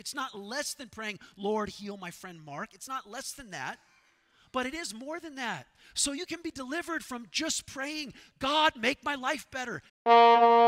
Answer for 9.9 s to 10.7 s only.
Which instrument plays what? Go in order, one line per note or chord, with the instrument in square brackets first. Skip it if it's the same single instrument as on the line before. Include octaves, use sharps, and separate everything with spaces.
[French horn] A#3
A#3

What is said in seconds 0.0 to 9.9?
It's not less than praying lord heal my friend mark. It's not less than that but it is more than that. So you can be delivered from just praying god make my life better.